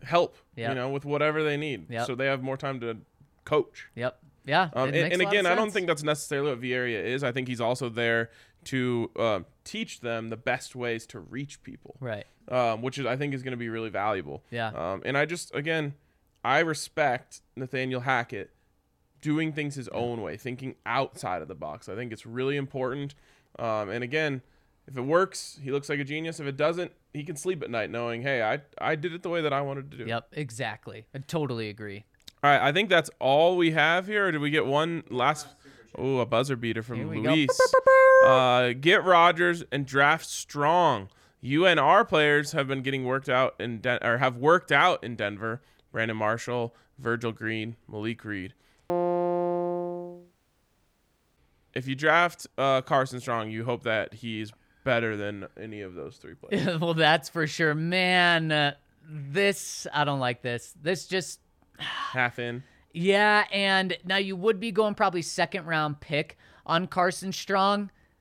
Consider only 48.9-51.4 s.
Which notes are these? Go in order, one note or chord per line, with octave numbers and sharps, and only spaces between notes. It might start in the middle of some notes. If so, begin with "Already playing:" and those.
Already playing: F3